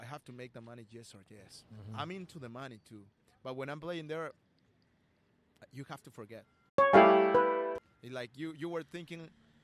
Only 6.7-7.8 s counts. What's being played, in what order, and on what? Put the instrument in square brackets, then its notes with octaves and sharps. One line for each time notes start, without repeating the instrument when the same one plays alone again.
[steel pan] C#5
[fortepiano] G3 A3 E4 [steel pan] G4 F5 G#5
[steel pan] B4